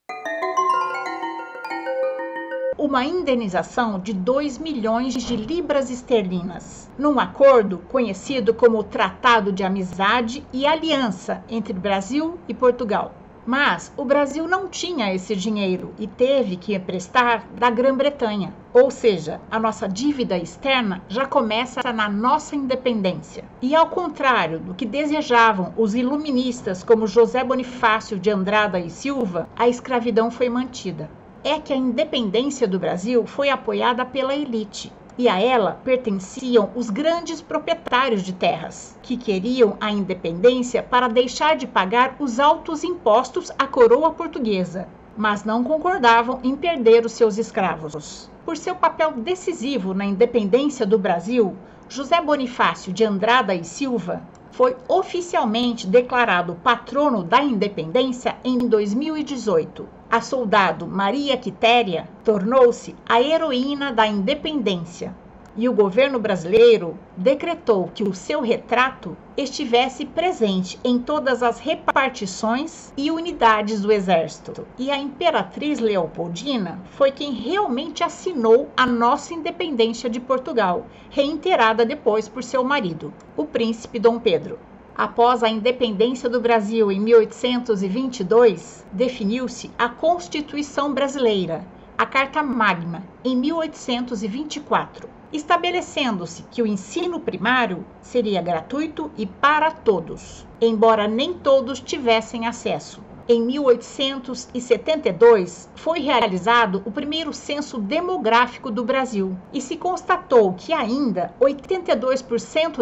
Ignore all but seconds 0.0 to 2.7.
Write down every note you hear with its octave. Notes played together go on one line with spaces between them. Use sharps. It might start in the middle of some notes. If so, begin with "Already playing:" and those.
A4 F#5
D#4 E5
F#4 F#5
F#4 C6
B4 B5
A5
B4 G5
E4 F#5
E4
B4
B4
A5
E4 G5
C5
A4
E4
E4
C5